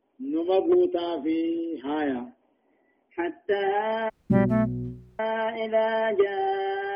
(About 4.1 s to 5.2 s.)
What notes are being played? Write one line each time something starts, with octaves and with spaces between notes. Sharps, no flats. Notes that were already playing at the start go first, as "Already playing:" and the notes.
B1 B2 F#3 G3
A3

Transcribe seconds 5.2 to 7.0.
إذا جاء